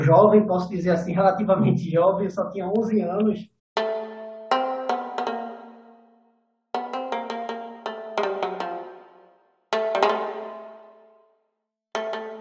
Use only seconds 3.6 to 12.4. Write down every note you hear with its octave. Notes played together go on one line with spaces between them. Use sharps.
A3
C4
B3
B3
A#3
B3
C4
A#3
A#3
A#3
A3
G#3
G3
F#3
F3
A3
G3
G#3
A3
A3
A3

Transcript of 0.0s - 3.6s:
jovem, posso dizer assim, relativamente jovem, só tinha 11 anos